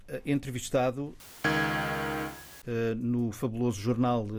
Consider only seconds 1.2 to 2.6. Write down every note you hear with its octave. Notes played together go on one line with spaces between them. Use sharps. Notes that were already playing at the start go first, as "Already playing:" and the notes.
C#2 D#3 G#6